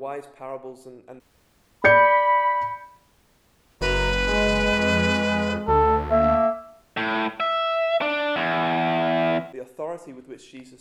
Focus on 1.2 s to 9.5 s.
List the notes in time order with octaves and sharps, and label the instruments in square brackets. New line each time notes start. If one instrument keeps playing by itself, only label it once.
[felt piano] D5 G6 C#7 [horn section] B5
[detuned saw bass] F#1 [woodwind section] F#2 A#5 [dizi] B4
[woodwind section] G#3
[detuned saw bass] F2
[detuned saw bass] D2 [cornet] A4
[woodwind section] A3 A#3 [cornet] E5
[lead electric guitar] A2
E5
D4
E2